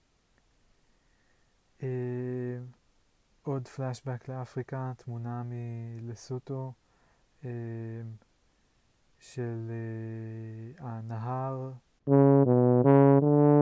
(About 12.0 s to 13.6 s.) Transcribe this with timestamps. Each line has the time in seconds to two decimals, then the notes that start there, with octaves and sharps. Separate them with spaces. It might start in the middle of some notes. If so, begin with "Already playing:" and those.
12.08 C#3
12.46 B2
12.85 C#3
13.22 D3